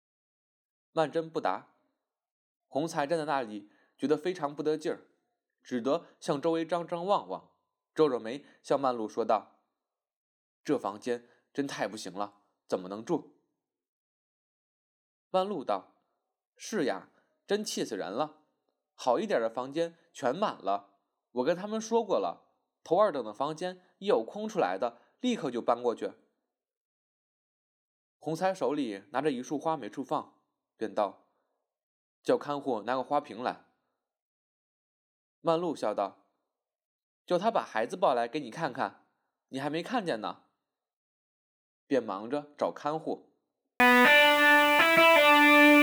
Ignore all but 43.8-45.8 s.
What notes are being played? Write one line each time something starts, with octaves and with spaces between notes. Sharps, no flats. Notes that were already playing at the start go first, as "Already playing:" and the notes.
Already playing: B3
D4
E4
E4
D4